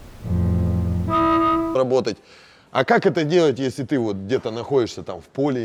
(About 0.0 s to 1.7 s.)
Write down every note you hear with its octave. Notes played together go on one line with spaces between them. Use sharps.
A1 F2
E4 D#6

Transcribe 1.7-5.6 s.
работать. А как это делать, если ты вот где-то находишься там в поле,